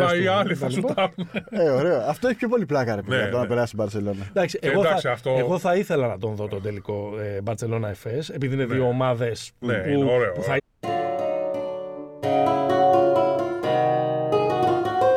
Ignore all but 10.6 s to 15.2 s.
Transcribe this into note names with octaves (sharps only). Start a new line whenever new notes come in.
D3 F#3 F4
D#4
D4
C#3 F#3 D#4
E4
F#4
F4
E4
F4
C3 D#3 G3 F#4
G#4
F#4
F#4
F4
F#4
C5